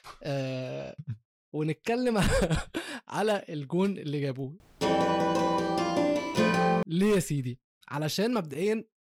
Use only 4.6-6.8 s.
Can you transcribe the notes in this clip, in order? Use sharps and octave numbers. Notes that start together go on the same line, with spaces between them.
F2 E3 G3 A4
B4
B4
C5
B4
G4
F4
D4
E4
G2 F3 A3 B4
G4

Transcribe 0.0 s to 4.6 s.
آه ونتكلم على الجون اللي جابوه.